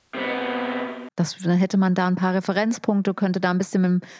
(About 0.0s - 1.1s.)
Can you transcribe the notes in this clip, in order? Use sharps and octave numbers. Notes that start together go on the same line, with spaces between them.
C3 B3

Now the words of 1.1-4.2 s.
Das, dann hätte man da ein paar Referenzpunkte, könnte da ein bisschen mit dem